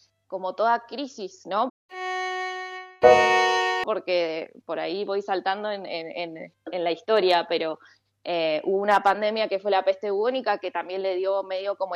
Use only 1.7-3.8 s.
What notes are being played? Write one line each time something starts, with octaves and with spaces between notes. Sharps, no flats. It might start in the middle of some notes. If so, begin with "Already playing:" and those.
F#4
F#4 A#4 B4 D#5 F#5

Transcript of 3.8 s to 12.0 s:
Porque por ahí voy saltando en, la historia, pero eh, hubo una pandemia que fue la peste bubónica que también le dio medio como